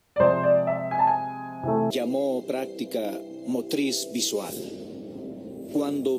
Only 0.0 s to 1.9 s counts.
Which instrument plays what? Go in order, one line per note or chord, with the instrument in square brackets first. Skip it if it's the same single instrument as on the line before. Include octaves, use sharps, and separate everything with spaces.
[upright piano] D5
C3 F3 G#3 C5
D5
E5
G#5
A5
G#5
C3 E3 A3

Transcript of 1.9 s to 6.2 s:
llamó práctica motriz visual. Cuando